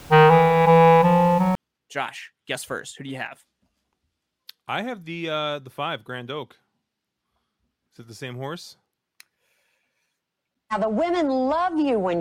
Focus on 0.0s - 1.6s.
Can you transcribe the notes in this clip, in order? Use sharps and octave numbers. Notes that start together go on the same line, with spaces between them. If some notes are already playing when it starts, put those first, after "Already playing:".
D#3
E3
E3
F3
F#3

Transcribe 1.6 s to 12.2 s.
Josh, guess first. Who do you have? I have the uh, the five Grand Oak. Is it the same horse? Now, the women love you when